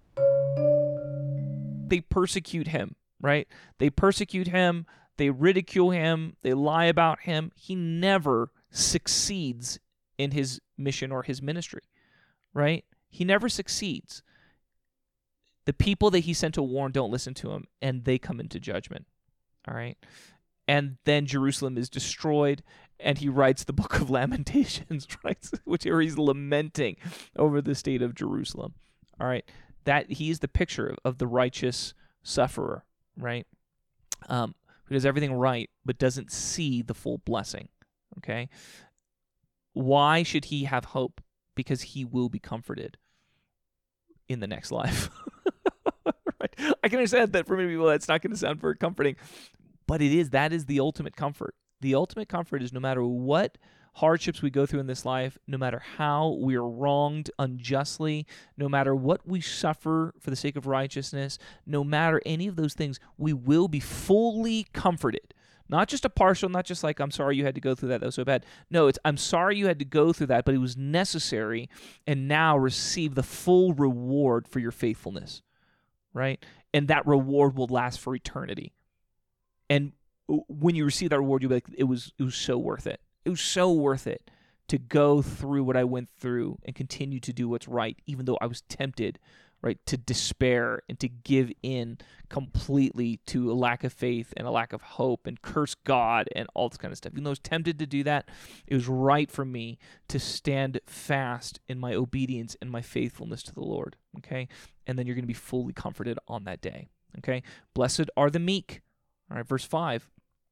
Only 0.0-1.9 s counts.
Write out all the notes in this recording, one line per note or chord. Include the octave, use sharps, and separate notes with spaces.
C#3 C#5
D4 D5
C#3
G#3